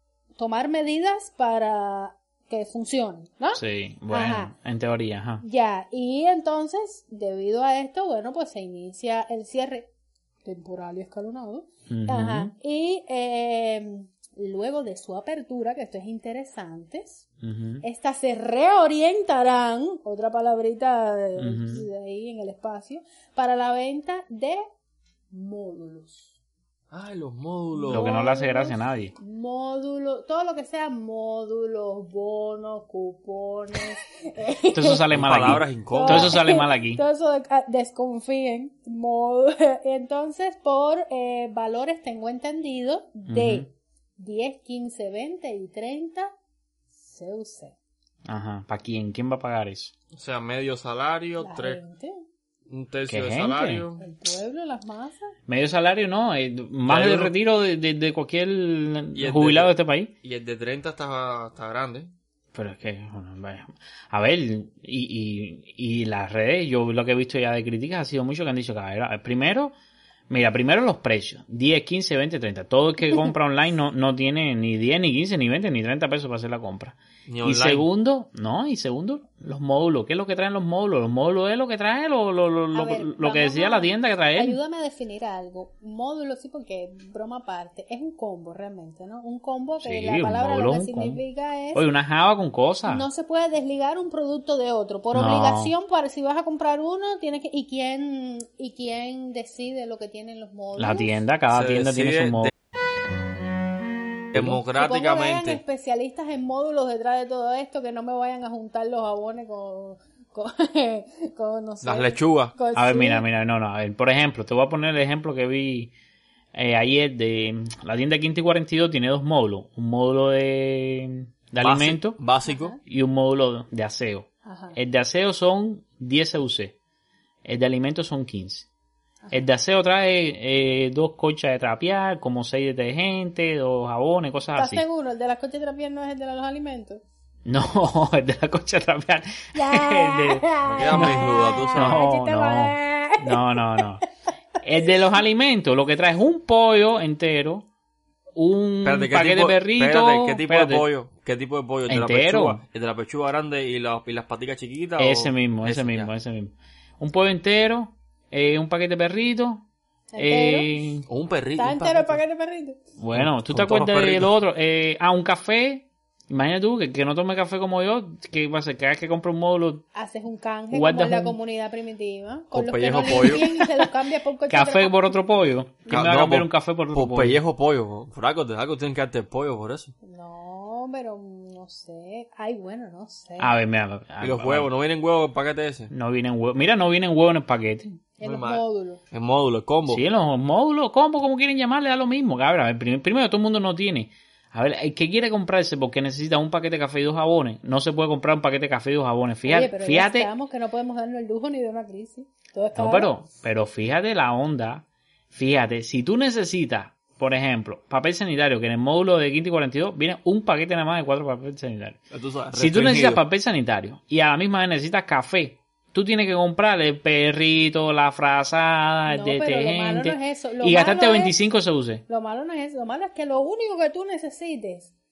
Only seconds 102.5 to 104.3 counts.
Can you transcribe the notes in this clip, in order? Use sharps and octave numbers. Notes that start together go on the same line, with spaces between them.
B4
F#2
F#3
A#3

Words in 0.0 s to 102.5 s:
tomar medidas para que funcione, ¿no? Sí, bueno, Ajá. en teoría, ajá. Ya, y entonces, debido a esto, bueno, pues se inicia el cierre temporal y escalonado. Ajá. Y eh, luego de su apertura, que esto es interesante, estas se reorientarán, otra palabrita de ahí en el espacio, para la venta de módulos. Ay, los módulos. Lo que no le hace gracia a nadie. Módulos, todo lo que sea módulos, bonos, cupones. Todo eso sale mal Palabras aquí. incómodas. Todo eso sale mal aquí. Todo eso de- ah, desconfíen. Módulo. Entonces, por eh, valores tengo entendido de 10, 15, 20 y 30 CUC. Ajá, ¿para quién? ¿Quién va a pagar eso? O sea, medio salario, La tres, gente, un tercio ¿Qué de gente? salario. el pueblo, las masas. Medio salario no, eh, más del retiro de, de- de cualquier jubilado de de- este país. Y el de 30 está, está grande. Pero es que, bueno, vaya. a ver, y, y, y las redes, yo lo que he visto ya de críticas ha sido mucho que han dicho que, a ver, primero, mira, primero los precios, 10, 15, 20, 30. Todo el que compra online no, no tiene ni 10, ni 15, ni 20, ni 30 pesos para hacer la compra. Ni y segundo, no, y segundo, los módulos. ¿Qué es lo que traen los módulos? Los módulos es lo que trae lo, lo, lo, lo, A ver, lo que decía a- la tienda que trae. Ayúdame a definir algo. Módulo, sí, porque broma aparte. Es un combo realmente, ¿no? Un combo que Sí, la palabra módulo lo que combo. significa es. Oye, una java con cosas. No se puede desligar un producto de otro. Por No. obligación, para si vas a comprar uno, tienes que. ¿Y quién, y quién decide lo que tienen los módulos? La tienda, cada Se tienda tiene su módulo.